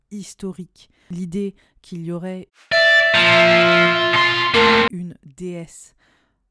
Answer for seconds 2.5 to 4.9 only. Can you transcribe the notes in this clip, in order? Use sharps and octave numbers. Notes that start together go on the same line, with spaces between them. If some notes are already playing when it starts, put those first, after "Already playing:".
D5 E5
F3 F4 A#5
B2 C6
A3 A#3 C4 F4 A#4